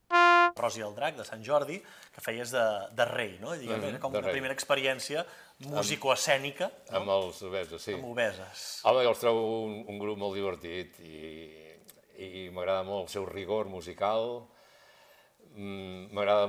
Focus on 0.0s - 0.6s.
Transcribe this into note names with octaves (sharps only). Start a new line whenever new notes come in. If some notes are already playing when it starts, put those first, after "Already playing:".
F4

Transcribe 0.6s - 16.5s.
Rosa i el Drac, de Sant Jordi, que feies de, de rei, no? Diguem, Mhm, era com una rei. primera experiència musicoescènica no? Amb els obesos, sí. amb obeses. Home, jo els trobo un, un grup molt divertit i, i m'agrada molt el seu rigor musical, Mm, m'agrada